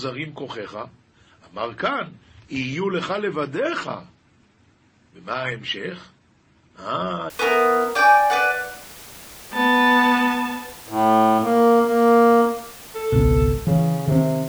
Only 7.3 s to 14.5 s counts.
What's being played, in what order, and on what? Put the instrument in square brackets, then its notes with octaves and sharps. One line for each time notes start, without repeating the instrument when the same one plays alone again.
[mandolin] B3 E4 A4 A#4
D5 G5 G#5 D6
B4 D5 F#5
[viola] B3 A5
[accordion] A2
A#3
A#3
[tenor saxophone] A4
[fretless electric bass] G#1 C#2 B2
[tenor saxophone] C#3 [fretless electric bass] E3
[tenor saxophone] C3 [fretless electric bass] D#3 C4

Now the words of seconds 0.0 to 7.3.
זרים כוחך, אמר כאן, יהיו לך לבדיך. ומה ההמשך? אה,